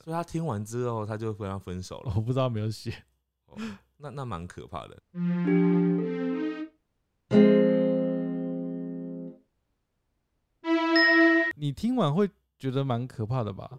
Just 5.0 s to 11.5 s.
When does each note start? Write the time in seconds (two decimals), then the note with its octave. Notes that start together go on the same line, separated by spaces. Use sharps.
5.13 F3
5.45 D4 G4
5.98 C4 A4
6.29 D#4
7.31 F3 G#3 C4
10.62 E4
10.96 A#6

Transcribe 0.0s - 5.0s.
所以他听完之后，他就跟他分手了。我不知道没有写，那那蛮可怕的。